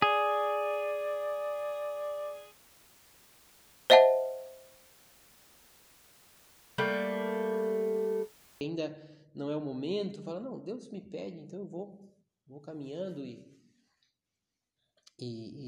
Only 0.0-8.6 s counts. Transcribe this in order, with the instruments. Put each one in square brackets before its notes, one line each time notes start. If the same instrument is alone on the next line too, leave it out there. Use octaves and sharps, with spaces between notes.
[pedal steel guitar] G#4 [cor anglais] D5
[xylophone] C5 D#5 E5 F#5 A5
[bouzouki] G3 A3 A#3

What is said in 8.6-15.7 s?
ainda não é o momento. Fala, não, Deus me pede, então eu vou, vou caminhando e, e,